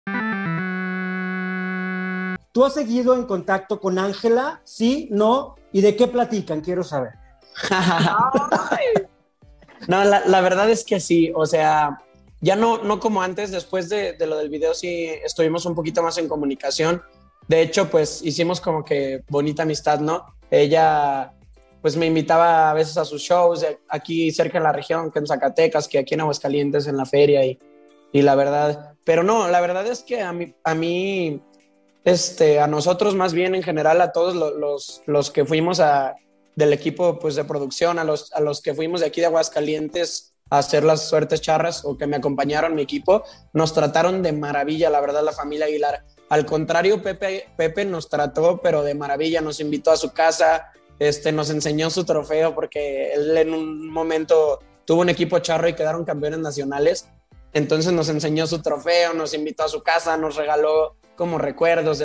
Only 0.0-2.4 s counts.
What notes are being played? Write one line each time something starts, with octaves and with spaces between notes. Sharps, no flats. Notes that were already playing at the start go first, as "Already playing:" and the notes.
G3
B3
A3
G3
E3
F#3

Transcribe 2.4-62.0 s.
¿tú has seguido en contacto con Ángela? ¿Sí? ¿No? ¿Y de qué platican? Quiero saber. no, la, verdad es que sí, o sea, ya no, no como antes, después de, de lo del video sí estuvimos un poquito más en comunicación de hecho, pues hicimos como que bonita amistad, ¿no? Ella pues me invitaba a veces a sus shows aquí cerca de la región, que en Zacatecas, que aquí en Aguascalientes, en la feria y, y la verdad, pero no, la verdad es que a mí, a mí, este, a nosotros más bien en general, a todos los, los, que fuimos a, del equipo pues de producción, a los, a los que fuimos de aquí de Aguascalientes hacer las suertes charras o que me acompañaron mi equipo, nos trataron de maravilla, la verdad, la familia Aguilar. Al contrario, Pepe, Pepe nos trató, pero de maravilla, nos invitó a su casa, este, nos enseñó su trofeo porque él en un momento tuvo un equipo charro y quedaron campeones nacionales. Entonces nos enseñó su trofeo, nos invitó a su casa, nos regaló como recuerdos de